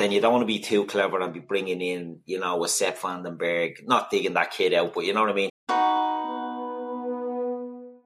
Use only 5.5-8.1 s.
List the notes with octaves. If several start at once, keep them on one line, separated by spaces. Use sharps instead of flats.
D#4 F#4 B4
B3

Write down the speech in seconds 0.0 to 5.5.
then you don't want to be too clever and be bringing in, you know, a Sepp van den Berg, not digging that kid out, but you know what I mean,